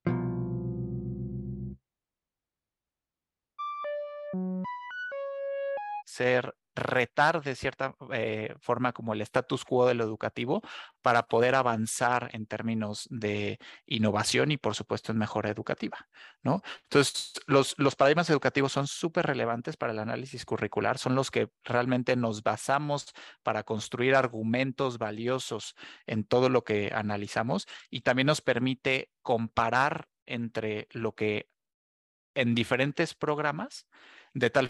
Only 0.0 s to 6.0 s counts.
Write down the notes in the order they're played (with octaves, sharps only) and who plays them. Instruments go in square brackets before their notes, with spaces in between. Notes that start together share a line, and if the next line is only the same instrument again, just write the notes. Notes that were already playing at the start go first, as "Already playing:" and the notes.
[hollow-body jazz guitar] C2 B2 F3
[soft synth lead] D6
D5
F#3
B5
F#6
C#5
G#5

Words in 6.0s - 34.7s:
ser retar de cierta eh, forma como el status quo de lo educativo para poder avanzar en términos de innovación y por supuesto en mejora educativa, ¿no? Entonces, los, los paradigmas educativos son súper relevantes para el análisis curricular, son los que realmente nos basamos para construir argumentos valiosos en todo lo que analizamos y también nos permite comparar entre lo que en diferentes programas, de tal